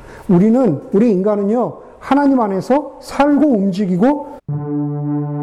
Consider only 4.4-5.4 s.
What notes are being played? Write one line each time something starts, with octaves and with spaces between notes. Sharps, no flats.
D3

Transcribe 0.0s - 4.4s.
우리는 우리 인간은요 하나님 안에서 살고 움직이고